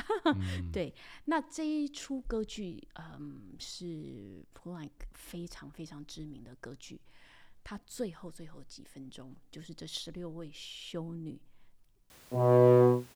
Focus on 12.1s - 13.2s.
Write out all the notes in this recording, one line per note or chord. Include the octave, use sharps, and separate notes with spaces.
B2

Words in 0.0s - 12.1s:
嗯、 对，那这一出歌剧，嗯，是普朗克非常非常知名的歌剧。他最后最后几分钟，就是这十六位修女